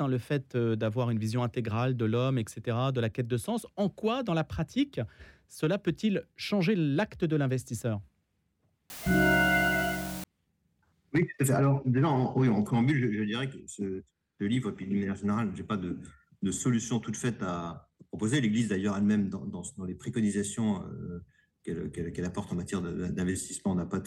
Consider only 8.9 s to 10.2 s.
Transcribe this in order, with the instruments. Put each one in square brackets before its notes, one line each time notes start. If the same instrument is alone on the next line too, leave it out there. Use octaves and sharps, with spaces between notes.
[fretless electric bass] C#2 [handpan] F#3 D#4 [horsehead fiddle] E5 F5 [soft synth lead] F#6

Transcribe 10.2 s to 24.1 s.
Oui, tout à fait. Alors, déjà, en, oui, en préambule, je, dirais que ce, livre, puis d'une manière générale, je n'ai pas de, solution toute faite à proposer. L'Église, d'ailleurs, elle-même, dans, les préconisations euh, qu'elle apporte en matière d'investissement, n'a pas de